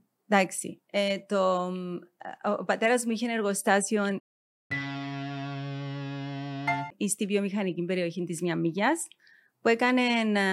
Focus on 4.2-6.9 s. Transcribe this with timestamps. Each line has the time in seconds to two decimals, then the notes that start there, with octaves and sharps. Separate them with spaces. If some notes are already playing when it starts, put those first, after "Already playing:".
4.71 C#3 B6
6.67 F5 A5 C7